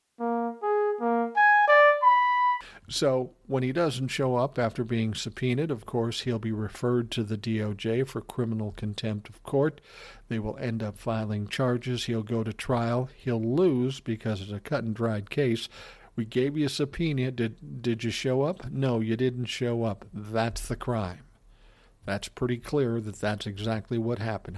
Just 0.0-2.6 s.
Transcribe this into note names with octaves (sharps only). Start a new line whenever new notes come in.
A#3
G#4
A#3
G#5
D5
B5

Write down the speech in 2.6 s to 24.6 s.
So when he doesn't show up after being subpoenaed, of course, he'll be referred to the DOJ for criminal contempt of court. They will end up filing charges. He'll go to trial. He'll lose because it's a cut and dried case. We gave you a subpoena. Did did you show up? No, you didn't show up. That's the crime. That's pretty clear that that's exactly what happened.